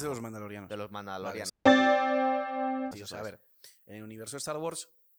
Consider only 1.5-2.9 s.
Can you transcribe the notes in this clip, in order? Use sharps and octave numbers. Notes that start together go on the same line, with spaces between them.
C4 D5 A6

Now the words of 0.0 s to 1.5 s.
hijo, los mandalorianos. de los mandalorianos.